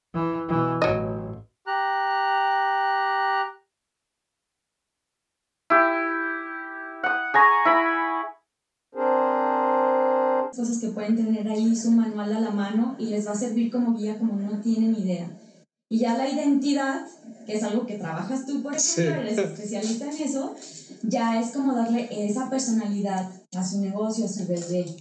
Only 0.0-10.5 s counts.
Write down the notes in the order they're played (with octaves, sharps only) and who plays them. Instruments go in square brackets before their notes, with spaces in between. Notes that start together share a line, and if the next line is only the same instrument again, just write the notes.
[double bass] E3
B2 E3
[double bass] A1 [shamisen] F#3 D#5
[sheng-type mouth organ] G4 A#5 F#6
[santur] E4 G4
F#5 D#6
G#4 G#5 A#5 C#6
E4 B5 D#6
[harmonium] C4 D4 G#4 A#4 C5